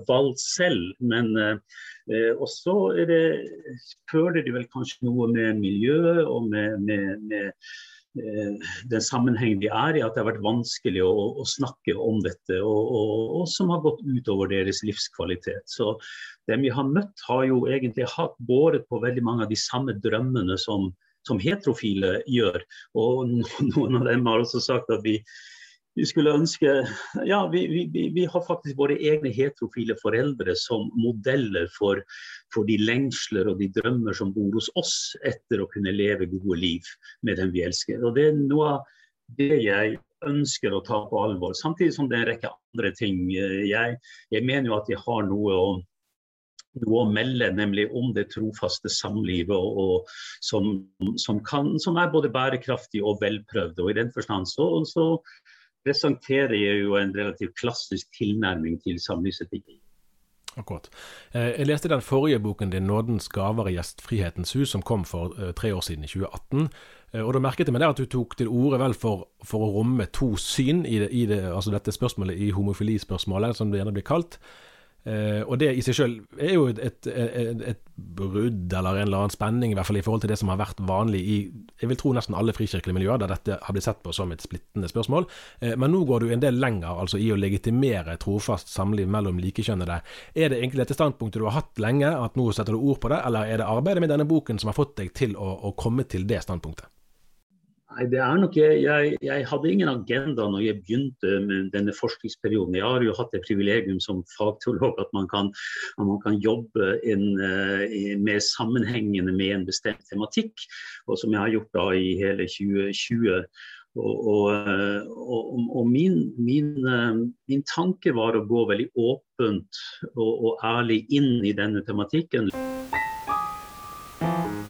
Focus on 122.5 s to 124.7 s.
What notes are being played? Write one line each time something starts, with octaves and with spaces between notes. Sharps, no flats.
C4
A5 A#6 B6
G#5 D6 D#6
E3 F3
G#2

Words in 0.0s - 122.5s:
valgt selv. Men også er det, føler de vel kanskje noe med miljøet og med, med, med den sammenhengen de er i, at det har vært vanskelig å, å snakke om dette, og, og, og, som har gått utover deres livskvalitet. Så dem vi har møtt, har jo egentlig hatt båret på veldig mange av de samme drømmene som, som heterofile gjør. Og noen av dem har også sagt at vi, vi skulle ønske Ja, vi, vi, vi, har faktisk våre egne heterofile foreldre som modeller for, for, de lengsler og de drømmer som bor hos oss etter å kunne leve gode liv med dem vi elsker. Og Det er noe av det jeg ønsker å ta på alvor, samtidig som det er en rekke andre ting. Jeg, jeg mener jo at jeg har noe å noe å melde, nemlig om det trofaste samlivet, og, og som, som, kan, som, er både bærekraftig og velprøvd. Og I den forstand så, så presenterer jo en relativt klassisk tilnærming til samlivsetikk. Akkurat. Eh, jeg leste den forrige boken din, 'Nådens gaver i gjestfrihetens hus', som kom for eh, tre år siden, i 2018. Eh, og Da merket jeg meg der at du tok til orde vel for, for å romme to syn i, det, i det, altså dette spørsmålet, i homofilispørsmålet, som det gjerne blir kalt. Uh, og det i seg sjøl er jo et, et, et, brudd eller en eller annen spenning, i hvert fall i forhold til det som har vært vanlig i jeg vil tro nesten alle frikirkelige miljøer, der dette har blitt sett på som et splittende spørsmål. Uh, men nå går du en del lenger altså i å legitimere trofast samliv mellom likekjønnede. Er det egentlig dette standpunktet du har hatt lenge, at nå setter du ord på det, eller er det arbeidet med denne boken som har fått deg til å, å komme til det standpunktet? Nei, det er nok, jeg, jeg, jeg, hadde ingen agenda når jeg begynte med denne forskningsperioden. Jeg har jo hatt det privilegium som fagteolog at man kan, at man kan jobbe inn, uh, mer sammenhengende med en bestemt tematikk, og som jeg har gjort da i hele 2020. Og, og, og, og min, min, eh, min, tanke var å gå veldig åpent og, ærlig inn i denne tematikken.